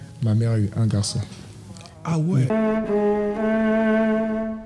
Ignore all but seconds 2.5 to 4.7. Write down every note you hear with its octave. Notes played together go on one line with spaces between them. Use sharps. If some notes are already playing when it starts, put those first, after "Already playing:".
Already playing: A3
G#3
A3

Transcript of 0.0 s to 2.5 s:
ma mère a eu un garçon. Ah ouais.